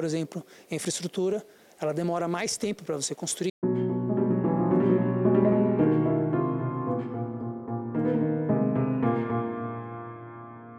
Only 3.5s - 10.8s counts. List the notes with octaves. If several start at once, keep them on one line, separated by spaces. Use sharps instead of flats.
B2 F#3
B2
G#3
B2 G3
F#3
B2 E3
F3
B2 F#3
G3
F#3
B2
B2 G#3
G3
G#3
B2
D#3 A#3
D#3 E4
C3 F4
C3
A#2 B3
A#2
A#2
A#2
D#3 A#3
B3
A#3
D#3
C3 G#3
C3
A#2 A#3
A#2